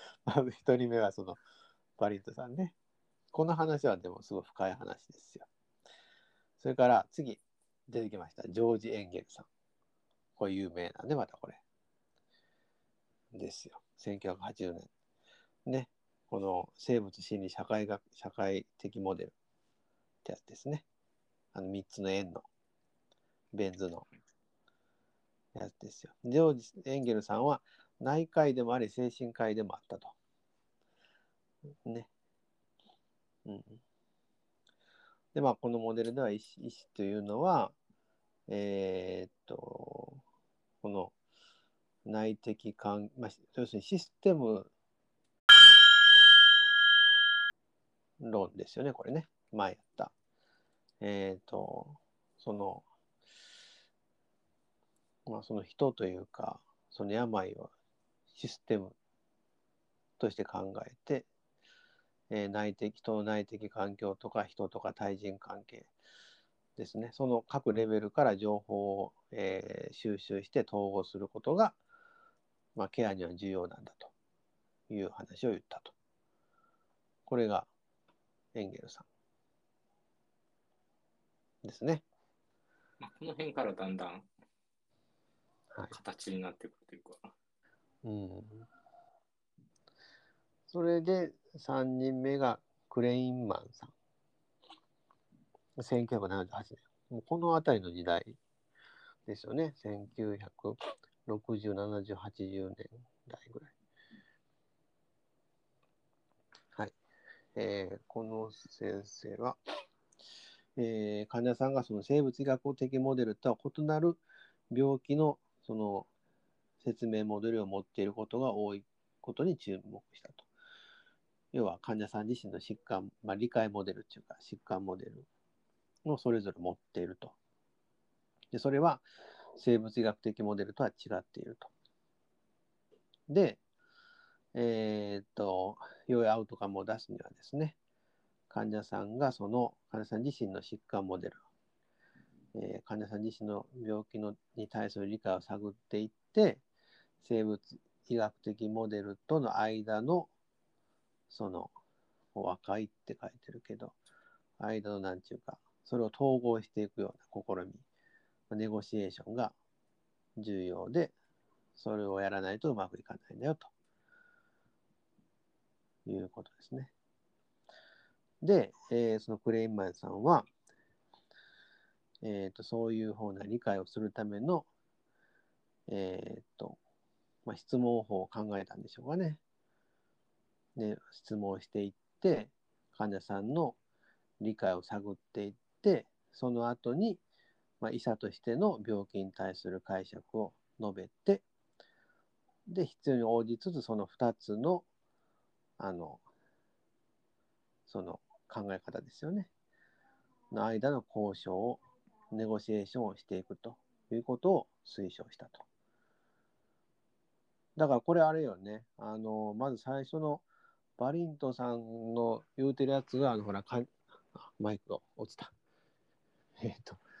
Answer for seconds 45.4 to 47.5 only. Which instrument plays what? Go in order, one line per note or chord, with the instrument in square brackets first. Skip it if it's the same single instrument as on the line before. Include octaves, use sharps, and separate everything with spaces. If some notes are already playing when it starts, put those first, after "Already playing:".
[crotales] F6 G#6 G7